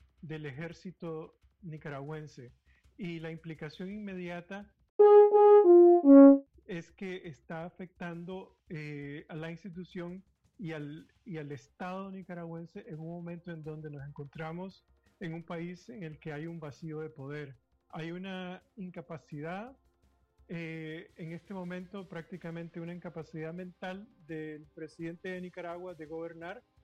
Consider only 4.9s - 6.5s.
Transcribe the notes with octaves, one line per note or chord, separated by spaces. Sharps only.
G#4
G#4
F4
C#4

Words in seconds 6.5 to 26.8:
es que está afectando eh, a la institución y al, y al Estado nicaragüense en un momento en donde nos encontramos en un país en el que hay un vacío de poder. Hay una incapacidad eh, en este momento prácticamente una incapacidad mental del presidente de Nicaragua de gobernar